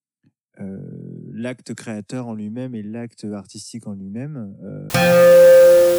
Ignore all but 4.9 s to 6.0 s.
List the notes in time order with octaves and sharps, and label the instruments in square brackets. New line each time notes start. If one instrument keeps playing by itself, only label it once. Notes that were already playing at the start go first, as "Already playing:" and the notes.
[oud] F3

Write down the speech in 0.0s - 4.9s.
l'acte créateur en lui-même et l'acte artistique en lui-même,